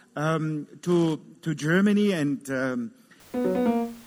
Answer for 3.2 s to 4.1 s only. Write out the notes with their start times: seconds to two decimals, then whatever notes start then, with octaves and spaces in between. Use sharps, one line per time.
3.34 B3
3.44 F#3
3.55 B3
3.66 A#3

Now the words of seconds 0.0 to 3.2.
um, to to Germany, and um,